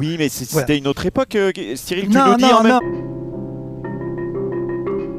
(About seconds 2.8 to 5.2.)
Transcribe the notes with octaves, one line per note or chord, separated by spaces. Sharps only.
C3 E3 G3 C#4 F4
C3 E3 G3 C#4
C3 E3 G3 C#4 E4
F4
F4
C3 E3 G3 C#4 G4
F4
F4
E3 G3 C#4 G4